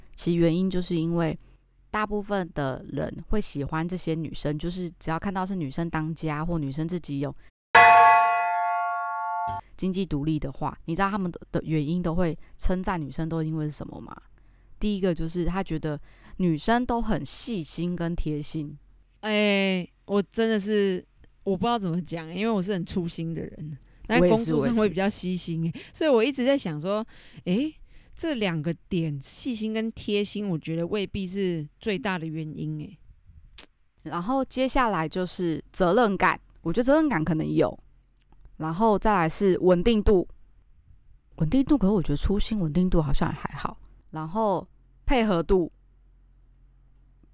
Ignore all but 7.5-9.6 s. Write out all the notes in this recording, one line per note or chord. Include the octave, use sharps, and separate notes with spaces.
F5 A5 C#6 G#6 B6 D#7